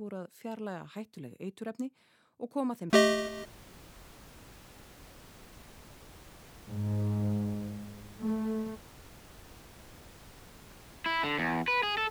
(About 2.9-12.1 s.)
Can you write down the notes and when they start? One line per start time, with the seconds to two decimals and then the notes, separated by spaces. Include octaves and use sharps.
2.93 A3 G4 D#5
6.67 G#2
8.19 A3
11.06 E4
11.24 D3
11.39 E2
11.68 B4
11.83 G#4
11.98 A4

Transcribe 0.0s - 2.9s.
voru að fjarlæga hættuleg eiturefni og koma þeim